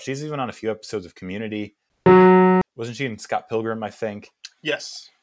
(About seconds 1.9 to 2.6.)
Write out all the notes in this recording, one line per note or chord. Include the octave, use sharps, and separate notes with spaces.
F#3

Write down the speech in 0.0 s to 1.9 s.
She's even on a few episodes of Community.